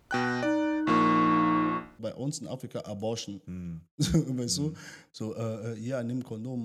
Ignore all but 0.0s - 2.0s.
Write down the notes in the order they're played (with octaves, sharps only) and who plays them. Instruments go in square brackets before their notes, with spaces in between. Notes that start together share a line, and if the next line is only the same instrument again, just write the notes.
[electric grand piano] B2 G5 F#6
[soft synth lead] D#4 [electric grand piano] D5
[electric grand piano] A#1 F3 A#3 [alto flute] C#6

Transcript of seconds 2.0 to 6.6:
bei uns in Afrika Abortion. Hm. weißt du? So, äh, äh, ja, nimm Kondom,